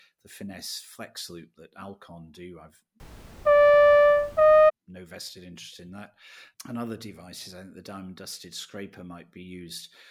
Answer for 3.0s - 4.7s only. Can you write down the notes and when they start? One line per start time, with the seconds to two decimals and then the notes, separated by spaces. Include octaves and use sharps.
3.47 D5
4.38 D#5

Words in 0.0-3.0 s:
the Finesse Flex Loop that Alcon do. I've